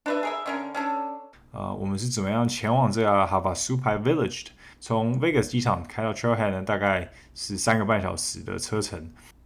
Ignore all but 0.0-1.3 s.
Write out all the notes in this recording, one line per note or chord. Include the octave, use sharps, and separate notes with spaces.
D4 B4 E5
G#4 A#4 E5
D3 C#4 A#4
C#4 D4 A4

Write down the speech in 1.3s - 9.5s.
呃，我们是怎么样前往这个 Havasupai Village 的。从 Vegas 机场开到 Trailhead 呢，大概是三个半小时的车程。